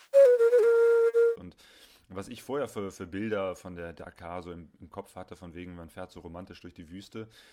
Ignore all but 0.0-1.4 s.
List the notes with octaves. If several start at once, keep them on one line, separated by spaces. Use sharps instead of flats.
C#5
B4
A#4
B4
G#4
A#4
A#4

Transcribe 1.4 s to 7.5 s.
Und was ich vorher für, für Bilder von der Dakar so im, im Kopf hatte, von wegen, man fährt so romantisch durch die Wüste,